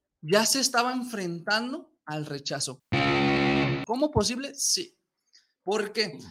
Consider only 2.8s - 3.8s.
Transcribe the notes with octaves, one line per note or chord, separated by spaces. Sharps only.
C#3 F4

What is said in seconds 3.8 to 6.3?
¿Cómo posible? Sí. ¿Por qué?